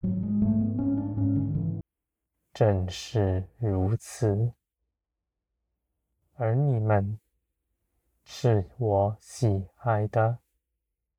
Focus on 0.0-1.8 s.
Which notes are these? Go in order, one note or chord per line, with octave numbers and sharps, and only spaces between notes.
G#2 F#3
G#3
G#2 A3
B3
G#2 C#4
D4
G#2 C#4
D3
D3 E3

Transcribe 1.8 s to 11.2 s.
正是如此。而你们是我喜爱的，